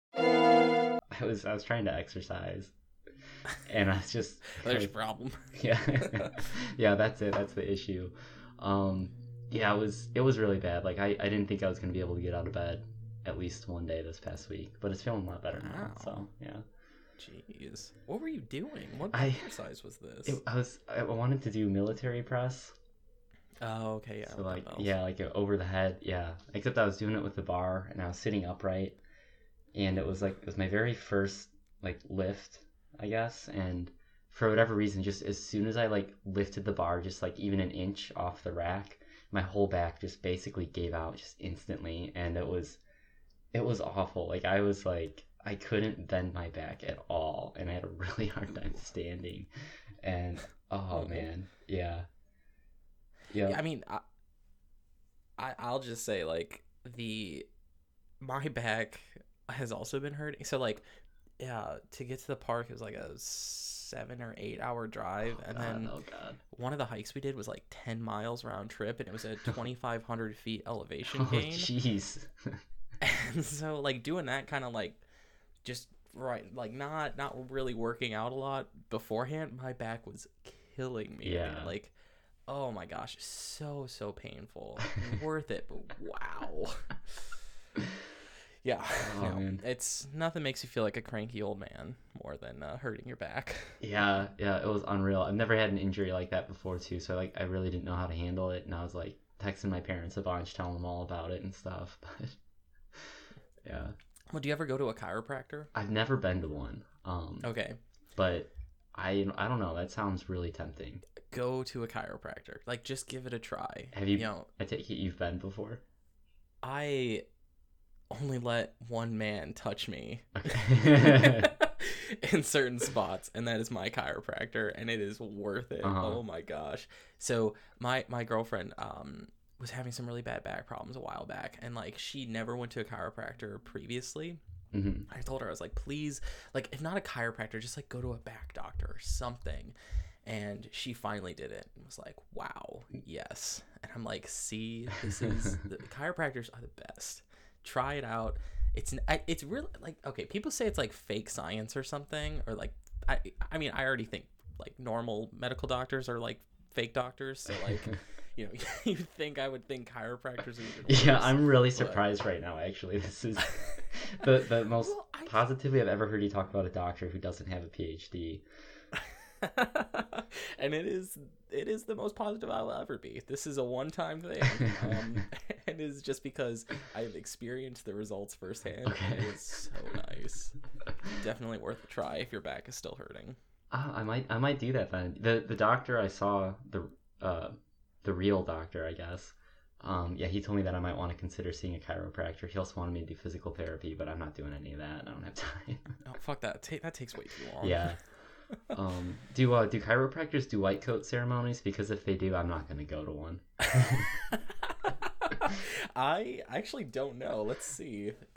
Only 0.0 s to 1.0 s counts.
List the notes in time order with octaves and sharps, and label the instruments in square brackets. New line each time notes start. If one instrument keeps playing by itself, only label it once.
[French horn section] E3 C4 A#4 [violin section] B3 F5